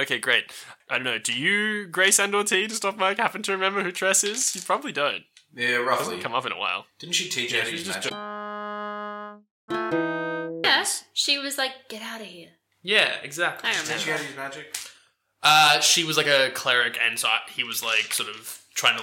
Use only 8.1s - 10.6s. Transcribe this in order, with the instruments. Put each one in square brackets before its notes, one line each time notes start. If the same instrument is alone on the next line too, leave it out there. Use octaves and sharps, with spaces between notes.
[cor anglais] G#3 [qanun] G5
[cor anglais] A3 [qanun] F4 G#5
[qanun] E3 [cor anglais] D#4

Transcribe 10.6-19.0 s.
Yeah, she was like, "Get out of here." Yeah, exactly. I Didn't remember. she how to use magic? Uh, she was like a cleric, and so I, he was like sort of trying